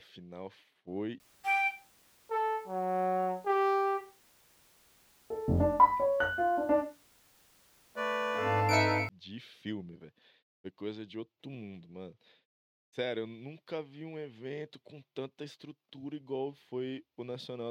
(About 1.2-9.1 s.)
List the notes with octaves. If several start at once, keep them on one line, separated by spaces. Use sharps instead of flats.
G5
A4
F#3
G4
A4
F1
D4
B5
C#5
F#6
F4
D4
D4
A3 B4 D5
G#2 C4 D4 A4 F5
D#4 B4 E5 C#7 D7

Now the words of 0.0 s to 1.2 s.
final foi